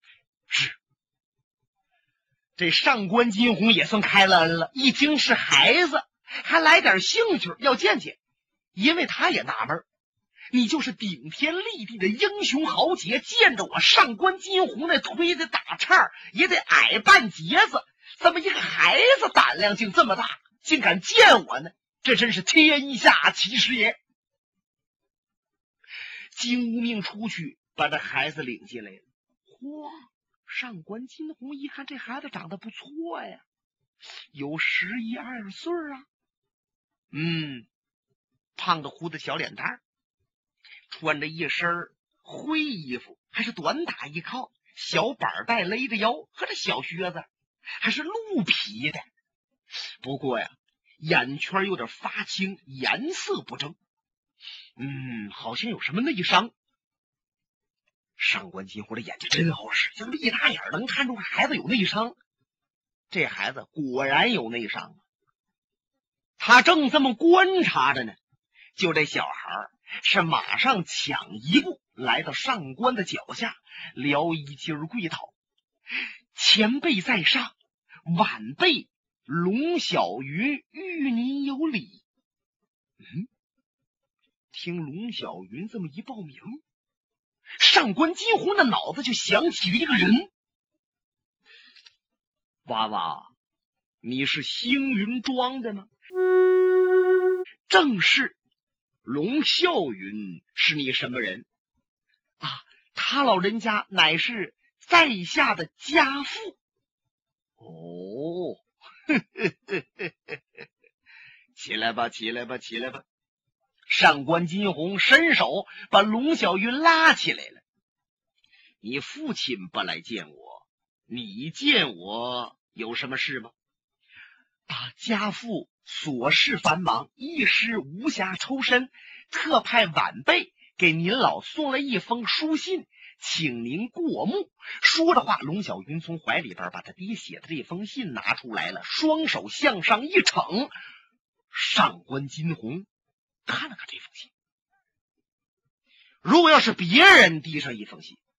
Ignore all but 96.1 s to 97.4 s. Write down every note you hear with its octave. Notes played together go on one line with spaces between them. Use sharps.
F#4